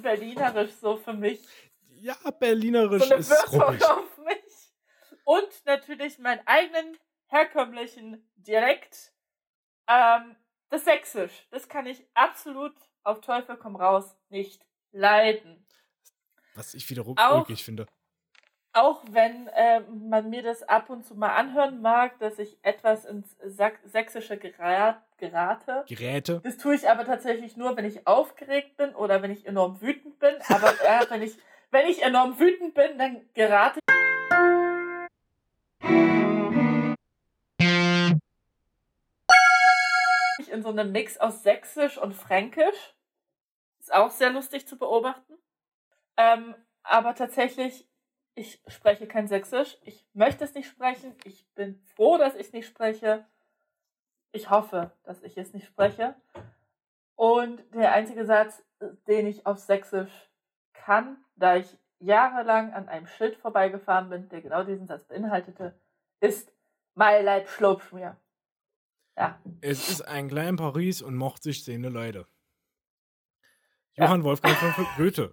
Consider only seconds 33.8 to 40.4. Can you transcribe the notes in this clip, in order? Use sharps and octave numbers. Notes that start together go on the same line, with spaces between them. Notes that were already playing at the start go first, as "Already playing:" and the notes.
C5
F4
E3 G3 A#3 E4 F#4
G#3
D#3 A#3 B3 D4
F3
F#5 F6 G#6 C#7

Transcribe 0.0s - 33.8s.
berlinerisch so für mich. Ja, Berlinerisch so eine ist Wirkung ruppig. auf mich. Und natürlich meinen eigenen herkömmlichen Dialekt. Ähm, das Sächsisch. Das kann ich absolut auf Teufel komm raus nicht leiden. Was ich wiederum Auch- ulkig finde. Auch wenn ähm, man mir das ab und zu mal anhören mag, dass ich etwas ins Sach Sächsische gera gerate. Geräte. Das tue ich aber tatsächlich nur, wenn ich aufgeregt bin oder wenn ich enorm wütend bin. Aber äh, wenn ich wenn ich enorm wütend bin, dann gerate